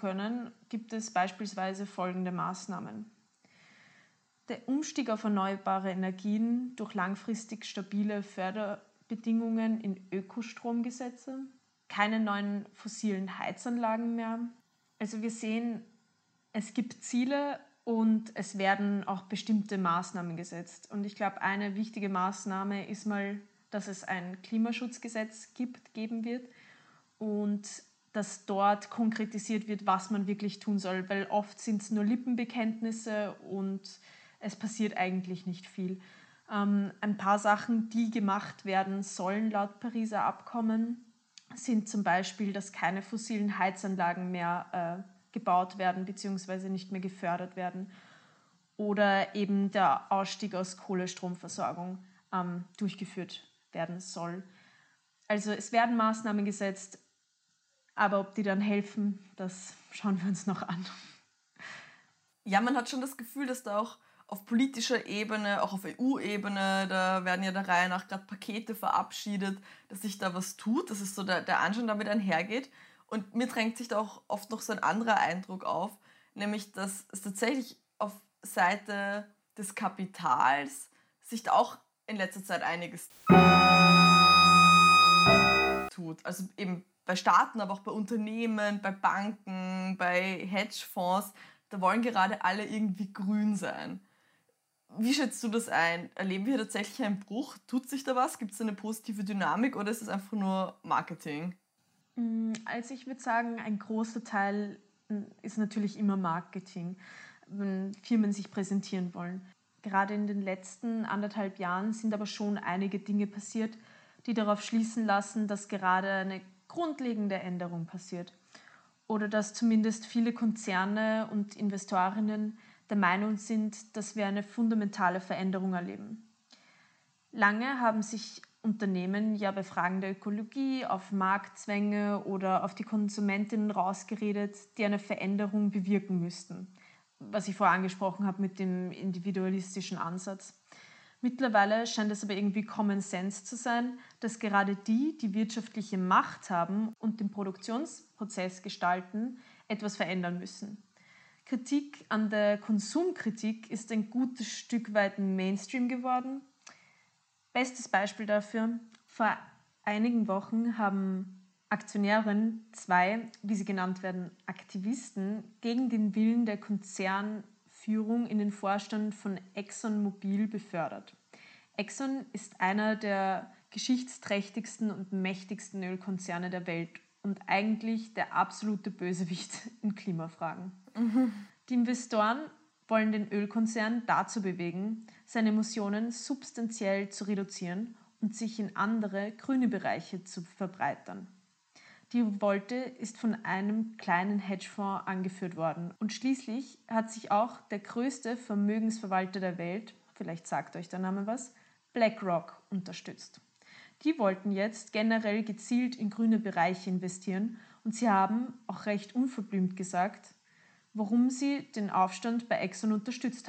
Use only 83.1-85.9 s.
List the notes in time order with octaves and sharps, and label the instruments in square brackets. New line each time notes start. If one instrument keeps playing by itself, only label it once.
[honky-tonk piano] F2 F#3 F#5 [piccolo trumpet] D#6
[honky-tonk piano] C2 E5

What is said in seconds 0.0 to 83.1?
können, gibt es beispielsweise folgende Maßnahmen. Der Umstieg auf erneuerbare Energien durch langfristig stabile Förderbedingungen in Ökostromgesetze, keine neuen fossilen Heizanlagen mehr. Also wir sehen, es gibt Ziele und es werden auch bestimmte Maßnahmen gesetzt. Und ich glaube, eine wichtige Maßnahme ist mal, dass es ein Klimaschutzgesetz gibt, geben wird und dass dort konkretisiert wird, was man wirklich tun soll, weil oft sind es nur Lippenbekenntnisse und es passiert eigentlich nicht viel. Ähm, ein paar Sachen, die gemacht werden sollen laut Pariser Abkommen, sind zum Beispiel, dass keine fossilen Heizanlagen mehr äh, gebaut werden bzw. nicht mehr gefördert werden. Oder eben der Ausstieg aus Kohlestromversorgung ähm, durchgeführt werden soll. Also es werden Maßnahmen gesetzt, aber ob die dann helfen, das schauen wir uns noch an. Ja, man hat schon das Gefühl, dass da auch auf politischer Ebene, auch auf EU-Ebene, da werden ja der Reihe nach gerade Pakete verabschiedet, dass sich da was tut, dass es so der, der Anschein damit einhergeht. Und mir drängt sich da auch oft noch so ein anderer Eindruck auf, nämlich dass es tatsächlich auf Seite des Kapitals sich da auch in letzter Zeit einiges